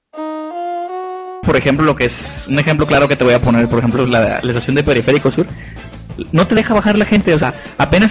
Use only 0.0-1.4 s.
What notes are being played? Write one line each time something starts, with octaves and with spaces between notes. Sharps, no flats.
D#4
F4
F#4